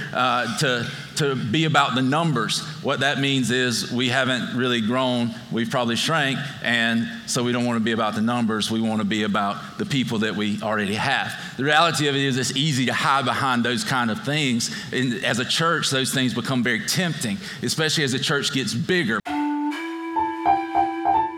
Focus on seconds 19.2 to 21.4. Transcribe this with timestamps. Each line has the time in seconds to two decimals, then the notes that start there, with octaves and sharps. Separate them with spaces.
19.26 D4 F#5
19.71 E4
20.16 A5
20.46 G5
20.75 G5
21.05 G5
21.14 A5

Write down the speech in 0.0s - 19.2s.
uh, to to be about the numbers. What that means is we haven't really grown, we've probably shrank, and so we don't want to be about the numbers. We want to be about the people that we already have. The reality of it is it's easy to hide behind those kind of things. And as a church, those things become very tempting, especially as the church gets bigger,